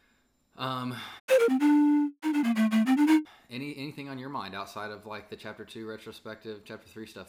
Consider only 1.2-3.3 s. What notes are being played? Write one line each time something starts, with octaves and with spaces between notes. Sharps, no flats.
C5
A#4
C4
D4
D#4
D4
A#3
A3
A3
C4
D4
D#4